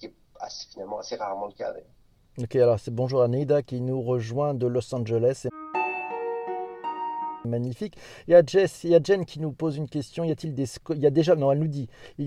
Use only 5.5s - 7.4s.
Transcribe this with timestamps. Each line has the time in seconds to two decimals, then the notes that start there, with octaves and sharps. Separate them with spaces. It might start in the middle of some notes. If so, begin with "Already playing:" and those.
Already playing: D#4
5.74 F#4 A5
6.10 A#4
6.47 F#4
6.84 D#4 A#5
7.22 D#4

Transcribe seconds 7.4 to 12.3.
magnifique. Il y a Jess, il y a Jen qui nous pose une question. Y a-t-il des scores? Il y a déjà, non, elle nous dit, il